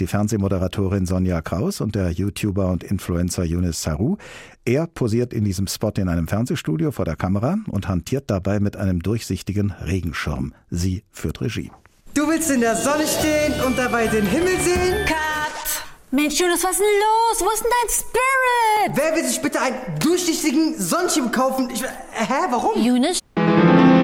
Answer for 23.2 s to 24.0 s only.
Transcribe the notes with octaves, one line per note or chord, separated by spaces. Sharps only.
E3 G#3
E3 G#3
D3 F3
A3 C4
A3 C4